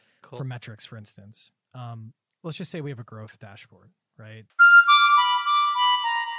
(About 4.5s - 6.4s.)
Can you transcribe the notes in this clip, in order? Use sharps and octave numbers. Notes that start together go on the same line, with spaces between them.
F6
D6
B5
D6
B5
A#5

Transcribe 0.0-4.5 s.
Cool. for metrics, for instance, um, let's just say we have a growth dashboard, right?